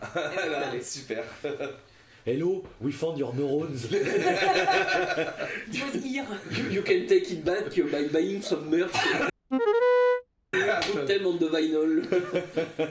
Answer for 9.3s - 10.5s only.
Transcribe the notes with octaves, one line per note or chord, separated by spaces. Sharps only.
C4
A#4
G#4
A#4
B4